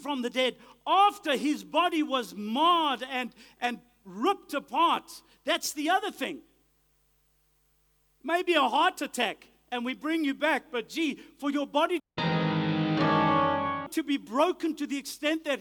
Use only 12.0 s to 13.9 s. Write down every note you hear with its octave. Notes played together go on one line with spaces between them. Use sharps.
D#3 E3 G#3 C4 G#4 A#5
F#2 C#4 D4 C#5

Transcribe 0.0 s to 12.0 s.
from the dead after his body was marred and, and ripped apart. That's the other thing. Maybe a heart attack and we bring you back. But gee, for your body